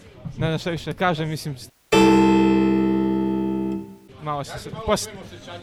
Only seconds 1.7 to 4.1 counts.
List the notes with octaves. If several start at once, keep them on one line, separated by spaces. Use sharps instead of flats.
C2 A4 D6